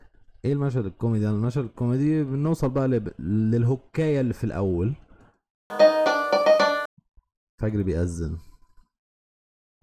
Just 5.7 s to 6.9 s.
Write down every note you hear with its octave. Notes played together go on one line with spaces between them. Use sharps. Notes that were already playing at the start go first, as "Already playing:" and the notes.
Already playing: D#3 G#3 B3
D#4 D#5
D4 D5
D5
D#5
D4 D5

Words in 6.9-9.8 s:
فجر بيأذن.